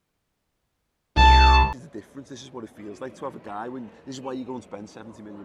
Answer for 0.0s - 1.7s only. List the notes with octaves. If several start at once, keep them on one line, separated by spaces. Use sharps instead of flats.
C2 A5